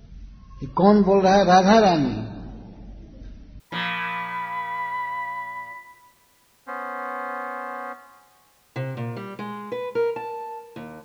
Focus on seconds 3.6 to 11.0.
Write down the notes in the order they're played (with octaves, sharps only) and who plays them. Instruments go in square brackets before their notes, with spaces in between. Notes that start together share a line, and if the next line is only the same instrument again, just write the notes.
[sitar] A#2 F3 [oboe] B5
[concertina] B3 C#4 C5
[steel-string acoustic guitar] C3
A#2
G3
G#3
B4
A#4
A5
D#2